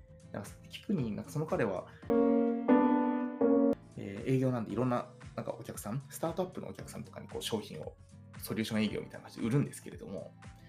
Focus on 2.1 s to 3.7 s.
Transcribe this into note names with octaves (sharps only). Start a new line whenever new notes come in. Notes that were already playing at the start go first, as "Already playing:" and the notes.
Already playing: A#3 C#4
B3 D4
A#3 C#4